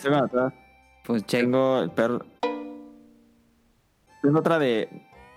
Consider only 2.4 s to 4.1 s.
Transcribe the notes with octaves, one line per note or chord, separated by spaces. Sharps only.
A#3 D4 B4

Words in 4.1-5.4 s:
Tengo otra de